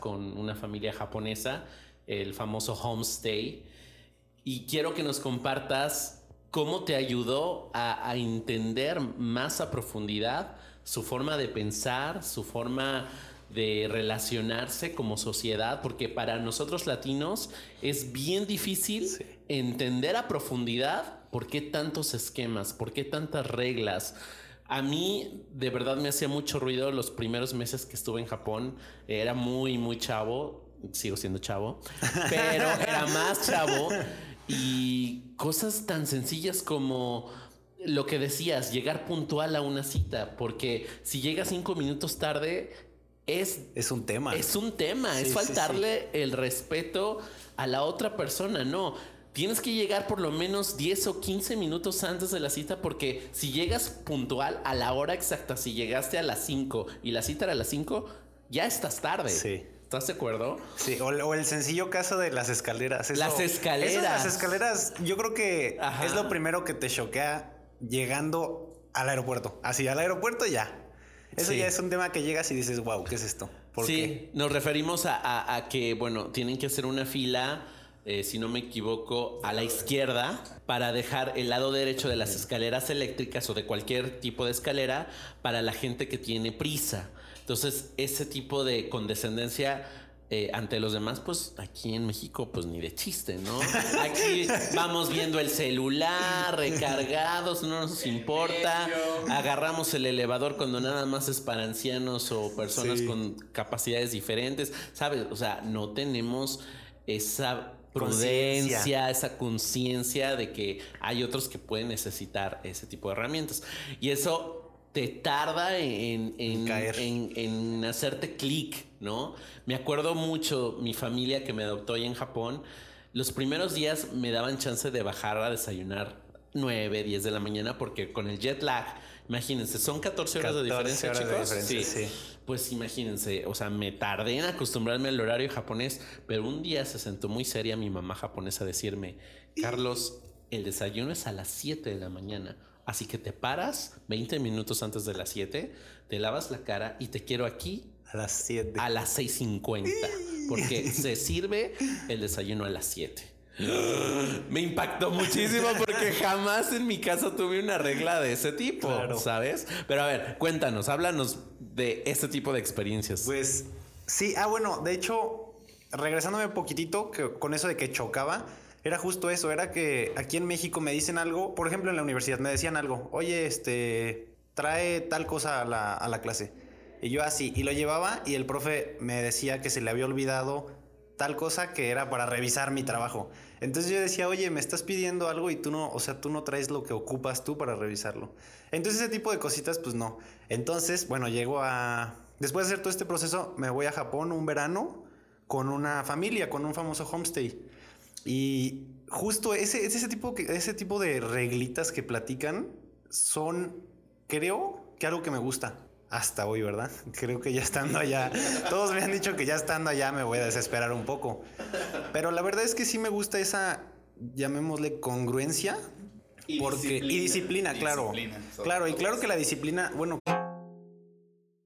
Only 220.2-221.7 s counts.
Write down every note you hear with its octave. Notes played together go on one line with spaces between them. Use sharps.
F3 C4 F4 F#4 G#4 C5